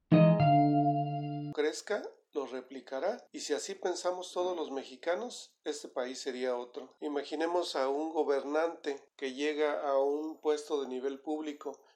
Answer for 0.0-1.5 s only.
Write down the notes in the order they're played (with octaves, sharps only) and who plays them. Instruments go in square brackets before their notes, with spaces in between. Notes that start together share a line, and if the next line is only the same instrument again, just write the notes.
[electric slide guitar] E3 G#3 D#5 [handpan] D#4
[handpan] D3 [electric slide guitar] F5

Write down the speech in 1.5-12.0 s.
crezca lo replicará y si así pensamos todos los mexicanos, este país sería otro. Imaginemos a un gobernante que llega a un puesto de nivel público